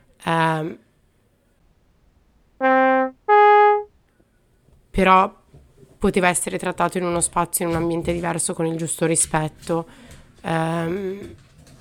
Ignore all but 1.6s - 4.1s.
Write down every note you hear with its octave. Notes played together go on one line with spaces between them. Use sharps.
C4
G#4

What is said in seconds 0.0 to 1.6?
ehm,